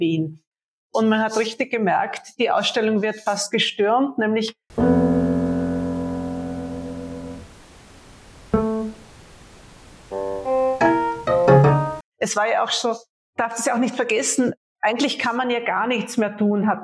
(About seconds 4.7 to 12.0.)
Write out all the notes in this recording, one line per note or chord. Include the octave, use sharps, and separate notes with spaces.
F1 B3
A3
G2
C4
E4 A#4 G#5
F3 D#5
C#3 F3 G#4
D3 D#4